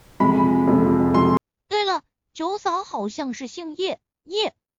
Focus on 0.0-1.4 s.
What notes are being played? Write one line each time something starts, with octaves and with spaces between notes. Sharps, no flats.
F2 C3 F3 G#3 B5
F2 C3 F3 G#3
C3 F3 G#3 C6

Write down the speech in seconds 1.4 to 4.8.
对了。”九嫂好像是姓叶，叶